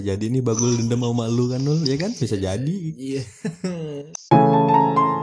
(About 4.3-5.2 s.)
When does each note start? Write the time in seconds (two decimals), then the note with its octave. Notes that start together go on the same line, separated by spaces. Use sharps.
4.31 C#3 E3 A3 G#5
4.53 A5
4.68 A5
4.74 A#5
4.96 C6